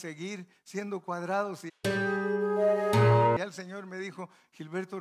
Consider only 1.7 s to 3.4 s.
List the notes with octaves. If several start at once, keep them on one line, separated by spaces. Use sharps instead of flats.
G3 G#4
G#4
G#4
G#4
D#5
G#4
A#2 A#5
A#4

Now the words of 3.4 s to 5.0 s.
ya el Señor me dijo, Gilberto,